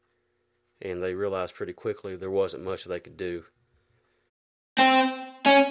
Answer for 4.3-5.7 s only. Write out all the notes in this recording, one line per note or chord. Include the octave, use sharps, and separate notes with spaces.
C4
C#4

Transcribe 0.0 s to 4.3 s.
And they realized pretty quickly there wasn't much they could do.